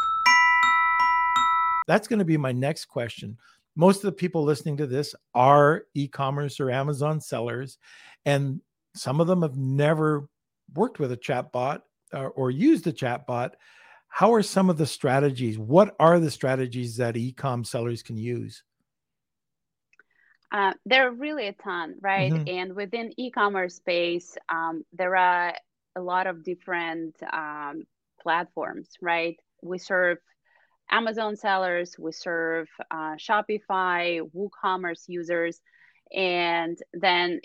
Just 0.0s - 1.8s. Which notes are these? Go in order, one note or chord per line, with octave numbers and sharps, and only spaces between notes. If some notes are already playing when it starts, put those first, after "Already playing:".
Already playing: E6
B5 B6 D7
E6
B5
E6